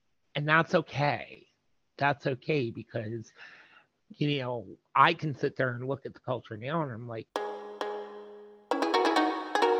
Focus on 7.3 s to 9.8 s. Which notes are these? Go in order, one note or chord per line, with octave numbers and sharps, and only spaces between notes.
G#3
G#3
C#4 E4
E4 G#4
F#4 A#4
E4 G#4
D#4 F#4
G#4
F#4 A#4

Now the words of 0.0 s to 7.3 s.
And that's okay. That's okay because, you know, I can sit there and look at the culture now and I'm like,